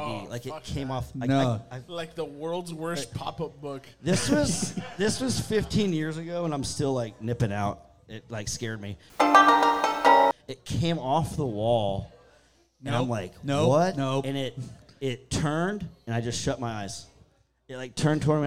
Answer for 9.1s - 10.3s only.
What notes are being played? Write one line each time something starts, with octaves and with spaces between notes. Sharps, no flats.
G3 D4 F4 A4
G4
A#4
A#4
A4
G3 C#4 E4 A#4